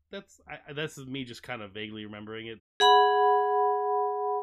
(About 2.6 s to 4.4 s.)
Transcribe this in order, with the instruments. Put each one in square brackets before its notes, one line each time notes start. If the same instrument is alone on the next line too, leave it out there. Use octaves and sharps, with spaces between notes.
[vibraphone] G#4 F#5 B5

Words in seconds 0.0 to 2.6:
That's I, this is me just kind of vaguely remembering it